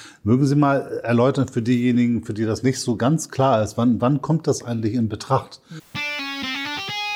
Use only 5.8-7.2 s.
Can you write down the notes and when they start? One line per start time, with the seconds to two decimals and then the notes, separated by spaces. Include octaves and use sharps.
5.96 D4
6.19 C#4
6.43 C4
6.54 C#4
6.65 D4
6.77 G4
6.89 G#4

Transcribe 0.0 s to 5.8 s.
Mögen Sie mal erläutern für diejenigen, für die das nicht so ganz klar ist, wann, wann kommt das eigentlich in Betracht